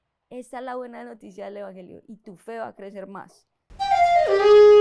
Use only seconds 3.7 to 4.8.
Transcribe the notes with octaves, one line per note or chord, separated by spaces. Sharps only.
G5
F5
F5
D#5
G4
G#4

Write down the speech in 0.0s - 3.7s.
esta es la buena noticia del Evangelio y tu fe va a crecer más.